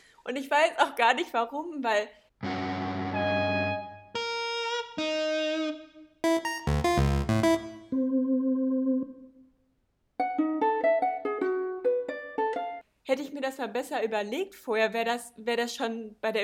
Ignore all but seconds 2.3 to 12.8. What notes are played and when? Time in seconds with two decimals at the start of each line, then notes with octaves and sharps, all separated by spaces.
2.43 G2 C#4 F#4
3.14 D#5 G#5
4.15 A#4
4.98 D#4
6.24 E4
6.45 A#5
6.67 D2
6.84 F4
6.98 C#2
7.29 A2
7.43 E4
7.92 C4
10.20 F#5
10.38 D#4
10.61 A4
10.84 E5
11.02 F#5
11.25 G#4
11.41 F#4
11.85 B4
12.08 D5
12.38 A4
12.56 F5